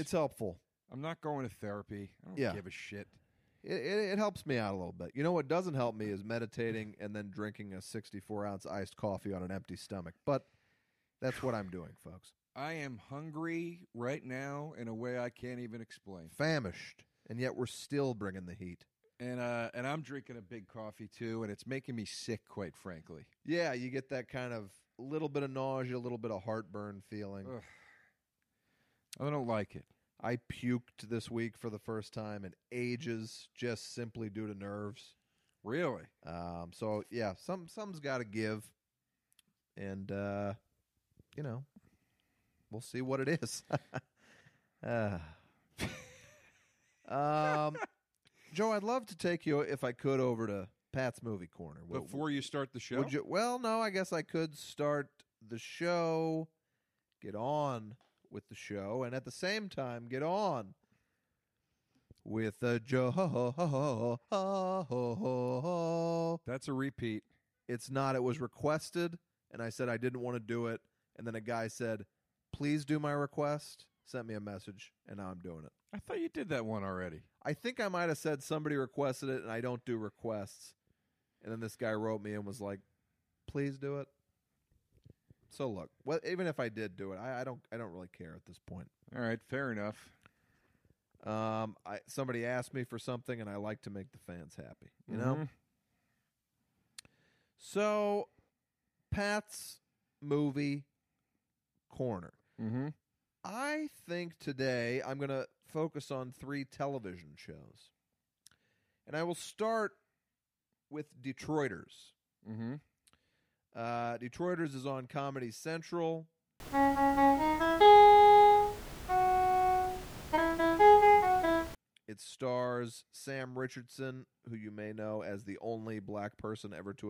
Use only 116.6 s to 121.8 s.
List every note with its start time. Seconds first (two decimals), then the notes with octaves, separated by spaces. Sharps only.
116.73 C#4
116.96 C#4
117.17 C#4
117.39 D#4
117.60 E4
117.81 G#4
119.09 F#4
120.33 D#4
120.38 E4
120.59 E4
120.80 G#4
121.02 G#4
121.23 F#4
121.43 E4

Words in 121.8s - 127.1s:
It stars Sam Richardson, who you may know as the only black person ever to